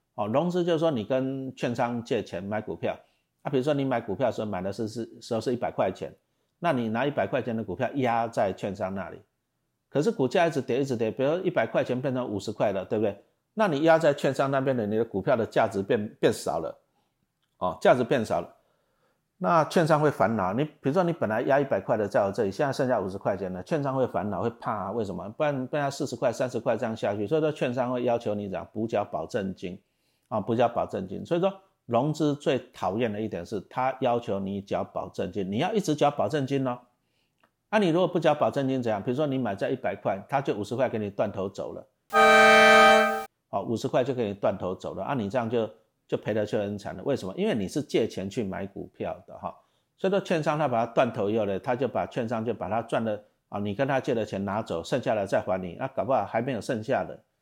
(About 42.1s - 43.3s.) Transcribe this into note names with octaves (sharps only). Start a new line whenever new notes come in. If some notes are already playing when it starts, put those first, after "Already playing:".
A3 D#5 G5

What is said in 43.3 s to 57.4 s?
哦，五十块就可以断头走了，啊，你这样就就赔的就很惨了。为什么？因为你是借钱去买股票的哈。所以说，券商他把它断头以后呢，他就把券商就把他赚的啊，你跟他借的钱拿走，剩下的再还你，那搞不好还没有剩下的